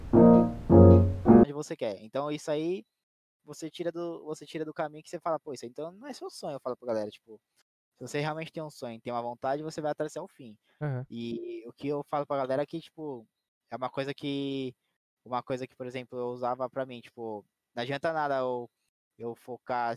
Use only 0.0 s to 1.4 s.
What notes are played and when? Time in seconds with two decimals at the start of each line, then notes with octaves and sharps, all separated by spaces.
0.13 A#2 F3 A#3 D#4
0.70 F#2 F3 A#3 C#4 G#4
1.25 A#2 G#3 B3 F#4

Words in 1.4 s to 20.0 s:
onde você quer. Então isso aí você tira do, você tira do caminho que você fala, pô, isso aí então não é seu sonho, eu falo pra galera, tipo, se você realmente tem um sonho, tem uma vontade, você vai atrás até o fim. uhum, E o que eu falo pra galera é que, tipo, é uma coisa que. Uma coisa que, por exemplo, eu usava pra mim, tipo, não adianta nada eu, eu focar,